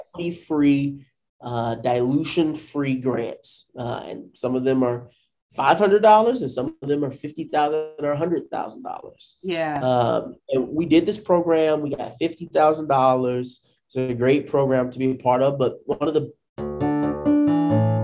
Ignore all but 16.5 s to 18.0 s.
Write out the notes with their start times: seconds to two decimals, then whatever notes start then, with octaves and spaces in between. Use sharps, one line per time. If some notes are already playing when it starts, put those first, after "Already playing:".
16.58 D2
16.81 D3
17.03 D2
17.26 D4
17.47 E3
17.70 A2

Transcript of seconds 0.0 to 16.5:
they're free, uh, dilution-free grants, uh, and some of them are five hundred dollars, and some of them are fifty thousand or hundred thousand dollars. Yeah. Um, and we did this program. We got fifty thousand dollars. It's a great program to be a part of. But one of the